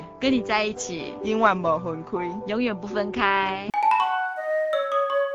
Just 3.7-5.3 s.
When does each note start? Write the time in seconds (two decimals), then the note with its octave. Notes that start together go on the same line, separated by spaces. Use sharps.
3.74 G#5
3.83 A5
3.91 B5
4.00 F#5 C#6
4.37 D#5
4.73 C#5 E6
4.92 D#6
5.10 C#6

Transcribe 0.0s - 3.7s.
跟你在一起，永远不分开，永远不分开。